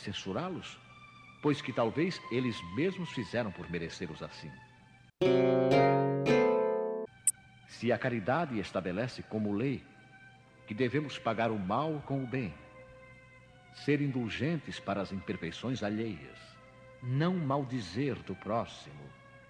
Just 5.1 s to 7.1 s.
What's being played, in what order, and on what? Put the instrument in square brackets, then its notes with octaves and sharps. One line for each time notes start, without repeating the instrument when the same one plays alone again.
[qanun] C3 F#3
C#3 A#4 C6
A3 B3 A4 C5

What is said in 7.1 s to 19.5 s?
Se a caridade estabelece como lei que devemos pagar o mal com o bem, ser indulgentes para as imperfeições alheias, não maldizer do próximo,